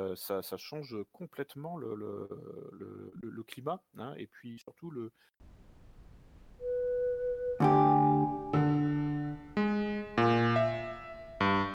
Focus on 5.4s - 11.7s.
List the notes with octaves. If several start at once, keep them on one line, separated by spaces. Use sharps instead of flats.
B4
D2 D3 G4 G#5
D3
G#3
A#2
E5
G2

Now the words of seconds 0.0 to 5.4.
ça, ça, change complètement le, le, le, climat, hein, et puis surtout le,